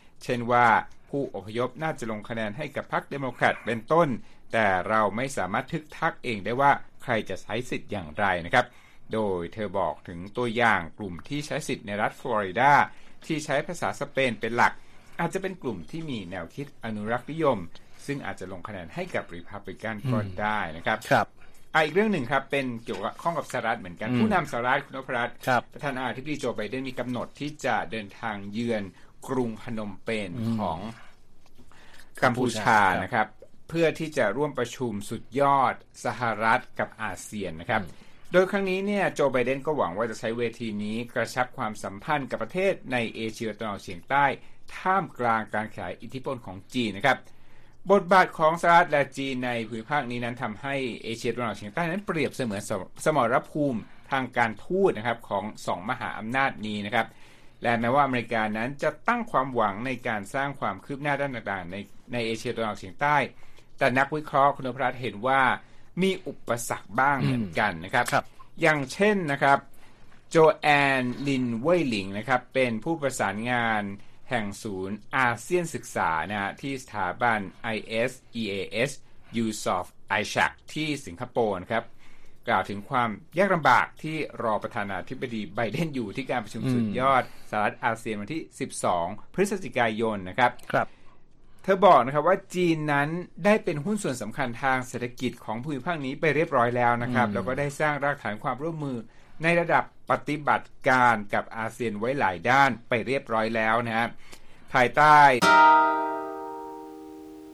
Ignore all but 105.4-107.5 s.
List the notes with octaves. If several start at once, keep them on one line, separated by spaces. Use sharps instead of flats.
D#4 G4 A#4 D#5 E5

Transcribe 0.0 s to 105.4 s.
เช่นว่าผู้อพยพน่าจะลงคะแนนให้กับพรรคเดโมแครตเป็นต้นแต่เราไม่สามารถทึกทักเองได้ว่าใครจะใช้สิทธิ์อย่างไรนะครับโดยเธอบอกถึงตัวอย่างกลุ่มที่ใช้สิทธิ์ในรัฐฟลอริดาที่ใช้ภาษาสเปนเป็นหลักอาจจะเป็นกลุ่มที่มีแนวคิดอนุรักษ์นิยมซึ่งอาจจะลงคะแนนให้กับริพับลิกันก็ได้นะครับครับอีกเรื่องหนึ่งครับ เป็นเกี่ยวกับข้องกับสหรัฐเหมือนกัน ผู้นำสหรัฐคุณนพรัตน์ประธานาธิบดีโจไบเดนมีกำหนดที่จะเดินทางเยือนกรุงพนมเปญของกัมพูชานะครับเพื่อที่จะร่วมประชุมสุดยอดสหรัฐกับอาเซียนนะครับโดยครั้งนี้เนี่ยโจไบเดนก็หวังว่าจะใช้เวทีนี้กระชับความสัมพันธ์กับประเทศในเอเชียตะวันออกเฉียงใต้ท่ามกลางการขยายอิทธิพลของจีนนะครับบทบาทของสหรัฐและจีนในภูมิภาคนี้นั้นทำให้เอเชียตะวันออกเฉียงใต้นั้นเปรียบเสมือนสมรภูมิทางการทูตนะครับของสองมหาอำนาจนี้นะครับและแม้ว่าอเมริกานั้นจะตั้งความหวังในการสร้างความคืบหน้าด้านต่างๆในในเอเชียตะวันออกเฉียงใต้แต่นักวิเคราะห์คุณพรัตเห็นว่ามีอุปสรรคบ้างเหมือนกันนะครับรบอย่างเช่นนะครับโจแอนลินเว่ยหลิงนะครับ เป็นผู้ประสานงานแห่งศูนย์อาเซียนศึกษานะฮะที่สถาบัน ISEAS u s o f ISHAC ที่สิงคโปร์ครับ กล่าวถึงความยากลำบากที่รอประธานาธิบดีไบเดนอยู่ที่การประชุมสุดยอดสหรัฐอาเซียนวันที่ 12 พฤศจิกายนนะครับครับ เธอบอกนะครับว่าจีนนั้นได้เป็นหุ้นส่วนสำคัญทางเศรษฐกิจของภูมิภาคนี้ไปเรียบร้อยแล้วนะครับ แล้วก็ได้สร้างรากฐานความร่วมมือในระดับปฏิบัติการกับอาเซียนไว้หลายด้านไปเรียบร้อยแล้วนะครับภายใต้